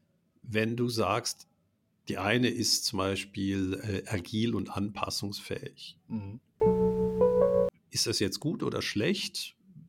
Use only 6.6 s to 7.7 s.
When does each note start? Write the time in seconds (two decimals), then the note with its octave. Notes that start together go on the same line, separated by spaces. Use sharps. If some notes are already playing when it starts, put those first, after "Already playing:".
6.61 C#2 B2 F#3 A4
7.21 B4
7.41 C#5